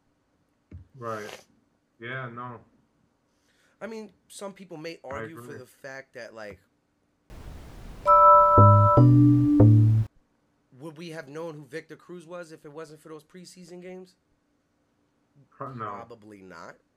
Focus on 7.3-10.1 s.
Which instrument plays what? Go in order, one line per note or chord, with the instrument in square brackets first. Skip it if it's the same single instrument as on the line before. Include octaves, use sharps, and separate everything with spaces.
[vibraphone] D5 B5 E6
[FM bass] G#2
[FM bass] B2 [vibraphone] D4
[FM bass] A2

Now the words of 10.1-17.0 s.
would we have known who Victor Cruz was if it wasn't for those preseason games? no, Probably not.